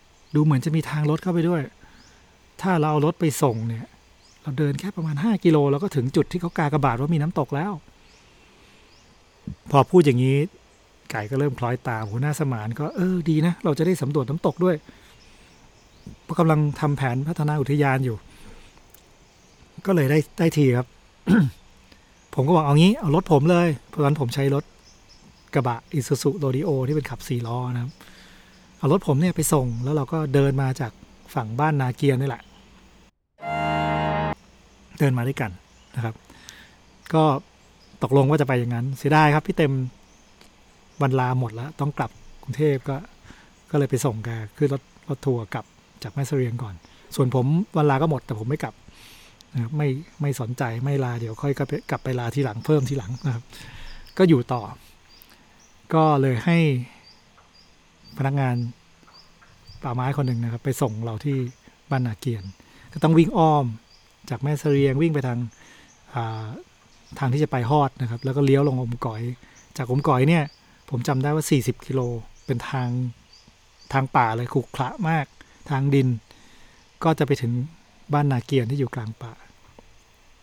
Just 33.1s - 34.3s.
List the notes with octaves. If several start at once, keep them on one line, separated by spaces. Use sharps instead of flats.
D#2 D#3 G#3 F5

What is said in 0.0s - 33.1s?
ดูเหมือนจะมีทางรถเข้าไปด้วยถ้าเราเอารถไปส่งเนี่ยเราเดินแค่ประมาณห้ากิโลเราก็ถึงจุดที่เขากากระบาดว่ามีน้ำตกแล้วพอพูดอย่างนี้ไก่ก็เริ่มคล้อยตามหัวหน้าสมานก็เออดีนะ เราจะได้สำรวจน้ำตกด้วยเพราะกำลังทำแผนพัฒนาอุทยานอยู่ก็เลยได้ได้ทีครับผมก็บอกเอางี้เอารถผมเลย เพราะฉะนั้นผมใช้รถกระบะอิซูซุโรดิโอที่เป็นขับสี่ล้อนะครับเอารถผมเนี่ยไปส่งแล้วเราก็เดินมาจากฝั่งบ้านนาเกียนนี่แหละ